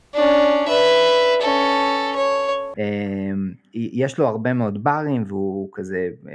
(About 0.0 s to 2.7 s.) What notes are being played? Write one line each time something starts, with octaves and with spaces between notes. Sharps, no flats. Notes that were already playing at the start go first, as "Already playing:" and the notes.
C#4 D4
B4 E5
C#4 A4
C#5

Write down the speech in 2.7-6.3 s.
אה, יש לו הרבה מאוד ברים והוא כזה